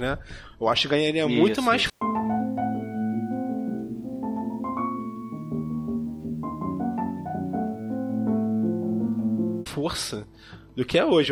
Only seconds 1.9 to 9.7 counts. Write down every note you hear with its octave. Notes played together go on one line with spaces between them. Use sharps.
A3 C6
A5
A2
F#5
C4
A2 F#5
A3
A2
A#2
C4
A3
C2
A#2
C4
A3 A5
A#2 A5
A#5
C4
C6
A#2 C#6
A3
A#2
D#3
D#2
A#3
D#2
D#3
D#2
D#3 C6
F#2 C6
A#3 F#5
F#2 A5
D#3
F#5
F#2
A3 F#5
A2
C4
A2
A3
A2
F3
A2
A#3
A2
F3